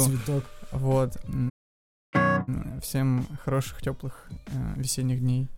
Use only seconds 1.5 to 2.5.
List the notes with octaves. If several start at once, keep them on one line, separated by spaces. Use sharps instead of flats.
F#2 B2 D#3 C#5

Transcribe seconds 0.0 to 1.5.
Цветок. Вот.